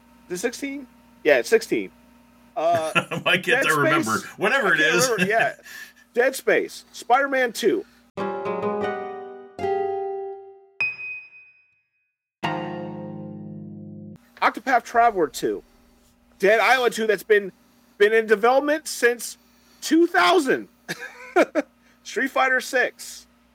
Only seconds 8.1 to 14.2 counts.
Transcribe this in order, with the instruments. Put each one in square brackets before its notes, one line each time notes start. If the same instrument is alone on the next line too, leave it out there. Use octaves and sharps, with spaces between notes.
[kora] G3 C4 C#4 F4
F#3 G#3
G#3 B3
G4 D5 D#5 F#5
[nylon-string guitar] G4 G#4 F5
[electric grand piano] D#7
[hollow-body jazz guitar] G#2 D#3 F3 A#5